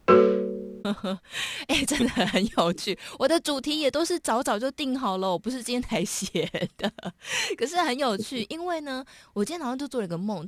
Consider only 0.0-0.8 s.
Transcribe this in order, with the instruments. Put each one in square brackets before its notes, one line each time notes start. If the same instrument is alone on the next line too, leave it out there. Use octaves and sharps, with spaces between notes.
[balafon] G3 A#3 F#4 A4 B4